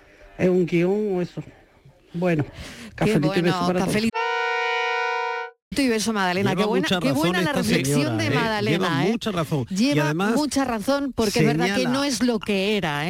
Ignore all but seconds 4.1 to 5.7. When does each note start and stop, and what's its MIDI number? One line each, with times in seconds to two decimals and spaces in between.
4.15 5.45 70
4.15 5.45 71
4.15 5.45 78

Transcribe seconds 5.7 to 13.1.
y beso, Magdalena. Lleva Qué buena, mucha qué buena la reflexión señora, de ¿eh? Magdalena. Lleva ¿eh? mucha razón. Y Lleva además mucha razón porque es verdad que no es lo que era.